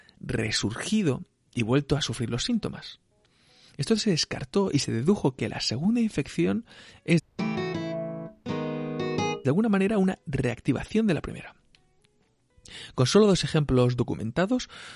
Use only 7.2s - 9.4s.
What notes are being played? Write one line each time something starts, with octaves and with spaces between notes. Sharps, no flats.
C#3 E3 A3 G4
F#4
E4
D#2 D#3 G#3 B3
F#4
G#4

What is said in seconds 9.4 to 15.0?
de alguna manera una reactivación de la primera. Con solo dos ejemplos documentados,